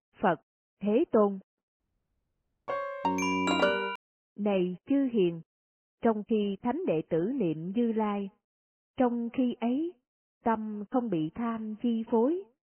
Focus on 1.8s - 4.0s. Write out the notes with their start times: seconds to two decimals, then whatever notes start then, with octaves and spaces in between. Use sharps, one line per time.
2.68 C5 C#5 C#6
3.05 F#2 A#5
3.18 B5 D7
3.47 E3 D#4 F4 F6 F7
3.59 G3 B3 A#4 D5 F#6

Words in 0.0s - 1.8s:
Phật, Thế Tôn.